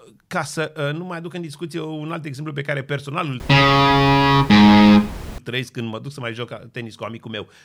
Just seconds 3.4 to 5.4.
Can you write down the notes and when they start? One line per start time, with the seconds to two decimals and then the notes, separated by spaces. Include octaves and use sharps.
3.50 C#3
4.50 G#2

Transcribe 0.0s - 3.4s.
ca să uh, nu mai aduc în discuție un alt exemplu pe care personal îl